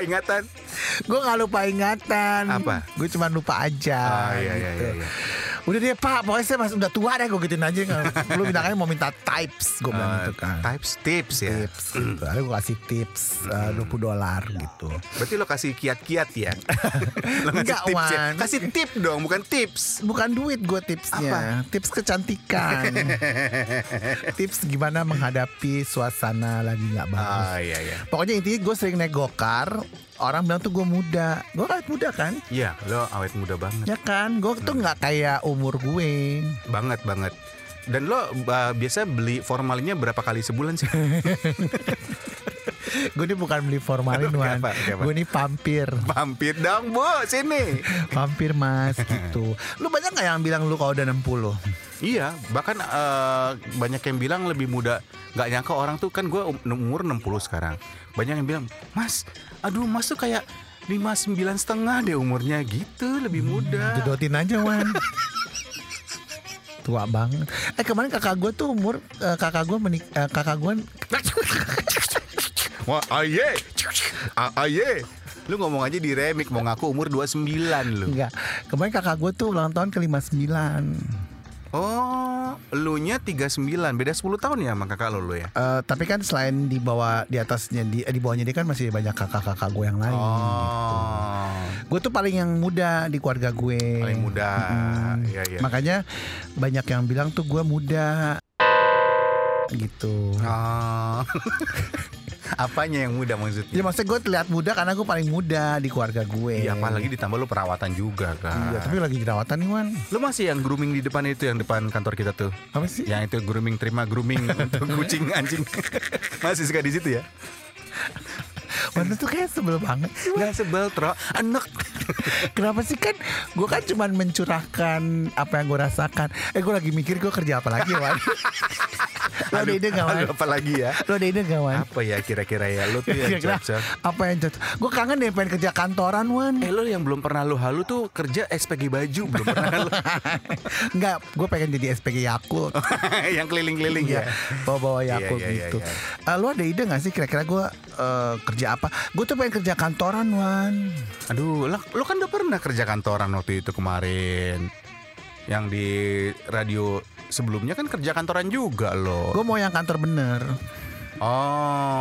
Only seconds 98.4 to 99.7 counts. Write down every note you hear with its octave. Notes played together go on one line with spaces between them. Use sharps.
B4 C5 D#5 A5 B5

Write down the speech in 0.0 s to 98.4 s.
ingatan. Gue gak lupa ingatan Apa? Gue cuma lupa aja Oh, iya, iya, gitu. iya, iya. Udah deh pak Pokoknya saya masih udah tua deh Gue gituin aja Lu bintangnya mau minta types Gue bilang Eh, gitu kan Types tips ya. Tips gitu Lalu gue kasih tips eh, 20 dolar gitu Berarti lo kasih kiat-kiat ya? lo ngasih Enggak, tips ya? Kasih tip dong, bukan tips. Bukan duit gue tipsnya Tips kecantikan Tips gimana menghadapi Suasana lagi gak bagus Ah iya iya. Pokoknya intinya gue sering naik gokar Orang bilang tuh gue muda Gue kan muda kan Iya, lo awet muda banget. Ya kan Gue tuh Hmm. gak kayak umur gue Banget banget. Dan lo uh, biasa beli formalinnya berapa kali sebulan sih? Gue ini bukan beli formalin Wan? Gue ini pampir Mampir dong bu, sini. Pampir mas gitu Lu banyak gak yang bilang lu kalau udah 60 Iya, bahkan uh, banyak yang bilang lebih muda. Gak nyangka orang tuh kan gue umur 60 sekarang. Banyak yang bilang, Mas, aduh Mas tuh kayak 59 setengah deh umurnya gitu, lebih muda. Jodotin aja Wan Tua banget Eh kemarin kakak gue tuh umur eh, Kakak gue menik eh, Kakak gue Wah, aye. Ah, Aye. Lu ngomong aja di remik mau ngaku umur 29 lu. Enggak Kemarin kakak gue tuh ulang tahun ke 59 Oh, lu nya 39, beda 10 tahun ya sama kakak lo lu ya? Eh, tapi kan selain di bawah di atasnya di eh, di bawahnya dia kan masih banyak kakak-kakak gue yang lain. Oh, Gue tuh paling yang muda di keluarga gue. paling muda. Iya, iya. Makanya banyak yang bilang tuh gue muda